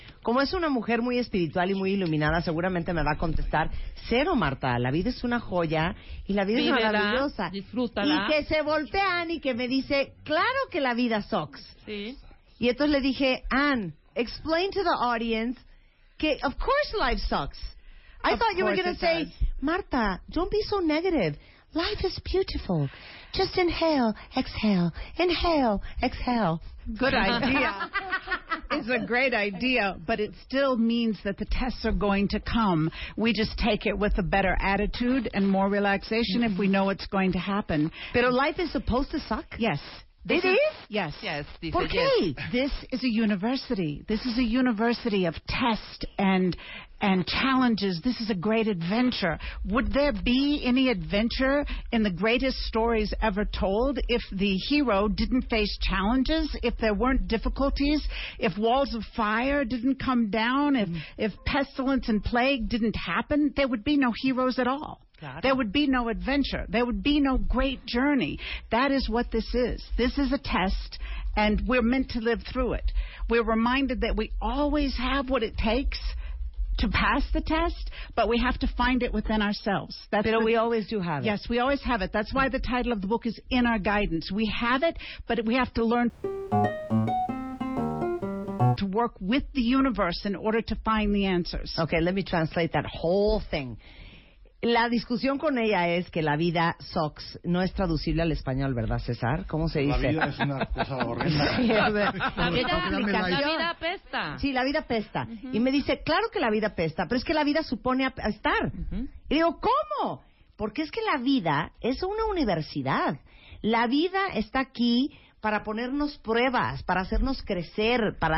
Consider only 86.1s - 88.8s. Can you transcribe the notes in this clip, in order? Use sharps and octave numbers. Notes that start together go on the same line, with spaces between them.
G4
G#2
D#5
A2
F#5
C4
C4
D#2
F4
G3
G3
B2